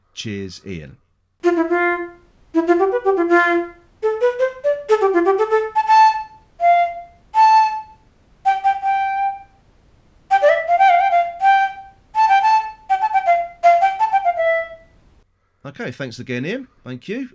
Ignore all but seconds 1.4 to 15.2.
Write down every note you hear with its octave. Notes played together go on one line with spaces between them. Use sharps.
F4
E4
F4
E4
F4
G4
B4
G4
F4
F4
A4
B4
C5
D5
A4
G4
F4
G4
A4
A4
A5
A5
F5
A5
G5
G5
G5
G5
D5
E5
F5
G5
F5
G5
F5
G5
A5
G5
A5
G5
A5
G5
F5
F5
G5
A5
G5
F5
E5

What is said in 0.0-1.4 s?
Cheers, Ian.